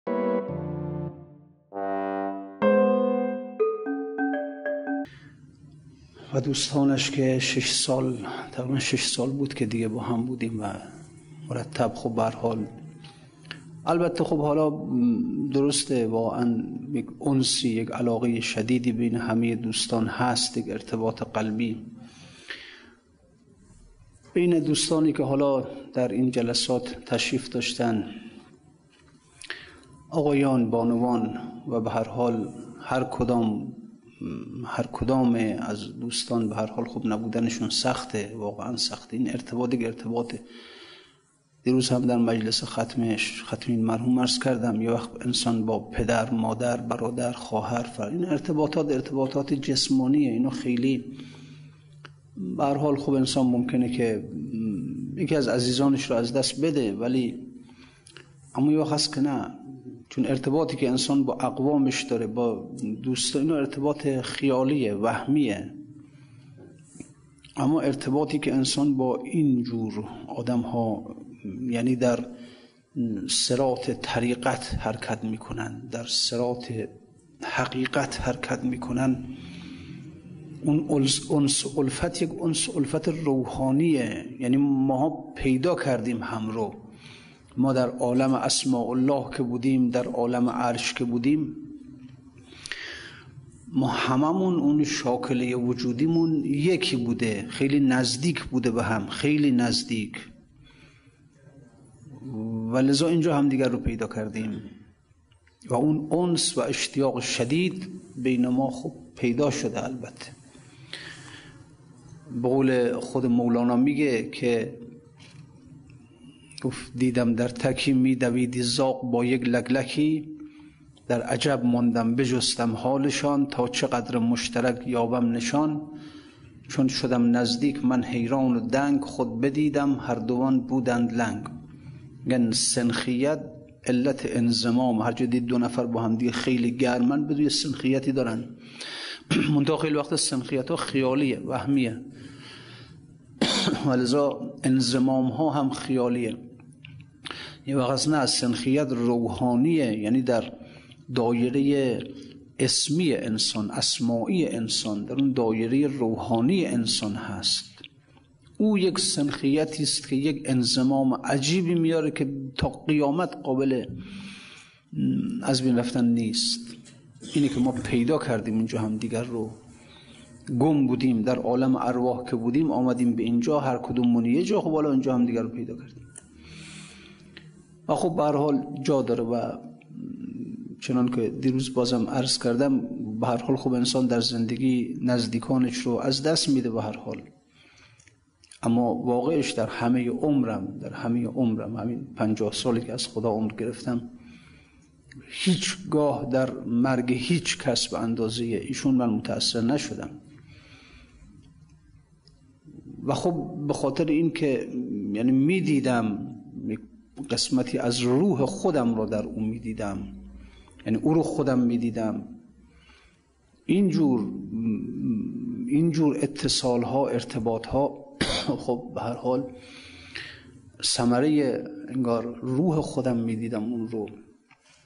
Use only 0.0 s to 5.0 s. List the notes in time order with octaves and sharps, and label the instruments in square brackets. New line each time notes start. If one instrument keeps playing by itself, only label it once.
[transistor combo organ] G3 A#3 B3 E4 B4 C#5
F2 D3
[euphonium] G2
[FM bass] G#3 [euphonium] B3 [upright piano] C5
[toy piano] A4
C#4
C#4
D5
D5
C#4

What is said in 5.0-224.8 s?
و دوستانش که شش سال تقریبا شش سال بود که دیگه با هم بودیم و مرتب خب بر حال البته خب حالا درسته واقعا یک انسی یک علاقه شدیدی بین همه دوستان هست یک ارتباط قلبی. بین دوستانی که حالا در این جلسات تشریف داشتن آقایان بانوان و به هر حال هر کدام هر کدام از دوستان به هر حال خوب نبودنشون سخته واقعا سخته این ارتباط یک ارتباط دیروز هم در مجلس ختمش ختم این مرحوم عرض کردم یه وقت انسان با پدر مادر برادر خواهر فر این ارتباطات ارتباطات جسمانیه اینو خیلی به حال خوب انسان ممکنه که یکی از عزیزانش رو از دست بده ولی اما یه وقت که نه. چون ارتباطی که انسان با اقوامش داره با دوستا اینو ارتباط خیالیه وهمیه. اما ارتباطی که انسان با این جور آدم ها یعنی در سرات طریقت حرکت می‌کنن در سرات حقیقت حرکت می‌کنن. اون انس الفت یک انس الفت روحانیه. یعنی ما پیدا کردیم هم رو. ما در عالم اسماء الله که بودیم در عالم عرش که بودیم ما هممون اون شاکله وجودیمون یکی بوده. خیلی نزدیک بوده به هم. خیلی نزدیک. و لذا اینجا هم دیگر رو پیدا کردیم. و اون انس و اشتیاق شدید بین ما خوب پیدا شده البته. به قول خود مولانا میگه که گفت دیدم در تکی میدویدی زاق با یک لگلکی در عجب ماندم بجستم حالشان تا چقدر مشترک یابم نشان. چون شدم نزدیک من حیران و دنگ خود بدیدم هر دوان بودند لنگ. گن سنخیت علت انزمام. هر دید دو نفر با هم دیگه خیلی گرمن بدوی سنخیتی دارن. منطقه خیلی وقت سنخیت ها خیالیه وهمیه. ولذا انزمام ها هم خیالیه. یه وقت نه سنخیت روحانیه یعنی در دایره اسمی انسان اسماعی انسان در اون دایره روحانی انسان هست. او یک سنخیتی است که یک انزمام عجیبی میاره که تا قیامت قابل از بین رفتن نیست. اینی که ما پیدا کردیم اینجا هم دیگر رو. گم بودیم در عالم ارواح که بودیم آمدیم به اینجا هر کدوم یه جا خب حالا اینجا هم دیگر رو پیدا کردیم. و خب به حال جا داره و چنان که دیروز بازم عرض کردم به هر حال خب انسان در زندگی نزدیکانش رو از دست میده به هر حال. اما واقعش در همه عمرم در همه عمرم همین پنجاه سالی که از خدا عمر گرفتم هیچگاه در مرگ هیچ کس به اندازه ایشون من متأثر نشدم. و خب به خاطر این که یعنی می‌دیدم قسمتی از روح خودم را در اون می‌دیدم یعنی او رو خودم می‌دیدم اینجور اینجور اتصال ها ارتباط ها خب به هر حال ثمره انگار روح خودم می‌دیدم اون رو.